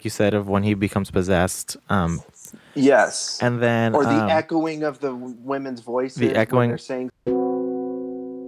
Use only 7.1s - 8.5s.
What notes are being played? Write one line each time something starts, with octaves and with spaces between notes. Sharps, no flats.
C4 F#4 B4